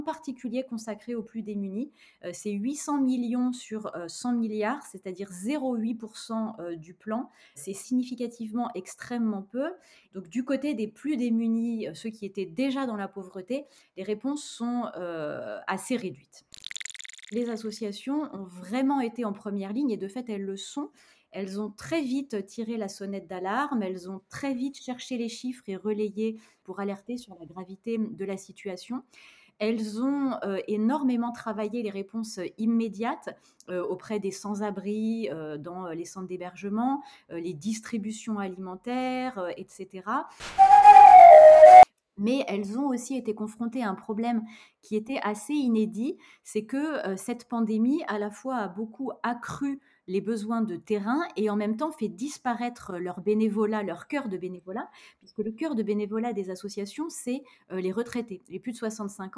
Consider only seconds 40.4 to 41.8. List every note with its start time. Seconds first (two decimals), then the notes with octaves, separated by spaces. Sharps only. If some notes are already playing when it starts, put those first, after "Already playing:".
40.59 G5
40.70 G#5
40.83 G#5
40.94 G5
41.06 F#5
41.18 F5
41.30 D#5
41.65 F#5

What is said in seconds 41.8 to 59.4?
mais elles ont aussi été confrontées à un problème qui était assez inédit, c'est que cette pandémie à la fois a beaucoup accru les besoins de terrain et en même temps fait disparaître leur bénévolat, leur cœur de bénévolat, puisque le cœur de bénévolat des associations, c'est les retraités, les plus de 65